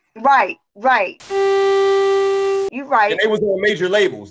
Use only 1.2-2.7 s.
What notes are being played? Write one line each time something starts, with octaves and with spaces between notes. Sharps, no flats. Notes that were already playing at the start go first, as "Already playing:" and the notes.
G4